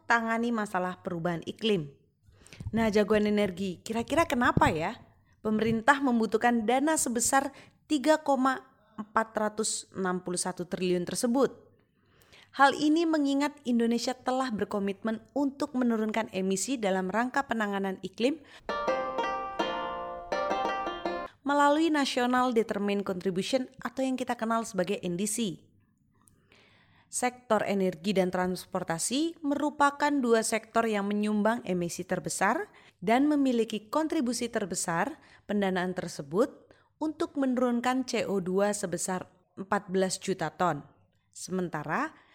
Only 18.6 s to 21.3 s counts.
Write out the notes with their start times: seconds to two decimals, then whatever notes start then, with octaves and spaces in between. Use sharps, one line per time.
18.69 A#4 D5
18.87 F3 C4 G4 C5
19.18 A#4
19.23 G4
19.59 F3 A#3 D4 F4 A#4
20.32 G3 C4 A#4 D5
20.50 G4 C5
20.65 A#4
20.69 G4
20.86 F4
21.05 G3 C4 F4